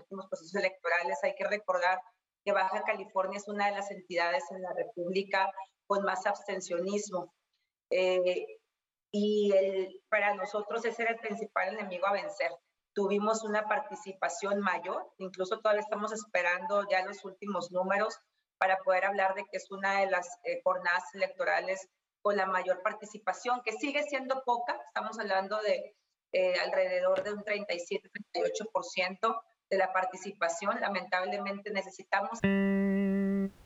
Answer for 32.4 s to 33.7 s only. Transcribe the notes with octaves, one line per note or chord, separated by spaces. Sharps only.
G3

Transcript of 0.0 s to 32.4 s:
últimos procesos electorales. Hay que recordar que Baja California es una de las entidades en la República con más abstencionismo. Eh, y el, para nosotros ese era el principal enemigo a vencer. Tuvimos una participación mayor, incluso todavía estamos esperando ya los últimos números para poder hablar de que es una de las eh, jornadas electorales con la mayor participación, que sigue siendo poca, estamos hablando de eh, alrededor de un 37-38% de la participación. Lamentablemente necesitamos